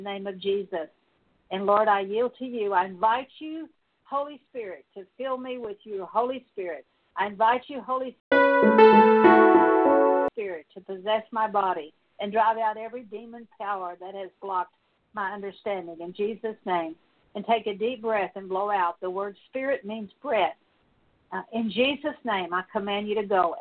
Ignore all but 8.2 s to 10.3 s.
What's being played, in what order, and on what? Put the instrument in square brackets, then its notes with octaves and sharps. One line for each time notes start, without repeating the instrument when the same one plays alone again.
[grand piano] C#4 [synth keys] B4
[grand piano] A3
[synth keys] A4
[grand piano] A3
[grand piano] E4 [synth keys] F#4
[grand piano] E4
C#4